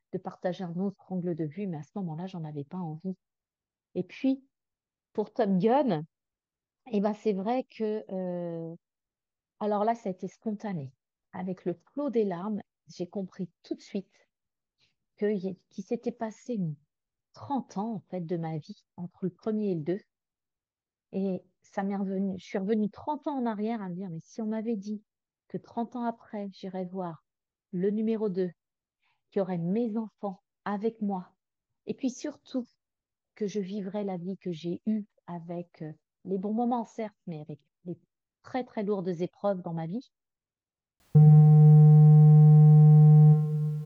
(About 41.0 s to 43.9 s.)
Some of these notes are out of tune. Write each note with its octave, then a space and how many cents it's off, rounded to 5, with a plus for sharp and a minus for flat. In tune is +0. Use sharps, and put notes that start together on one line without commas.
D#3 -40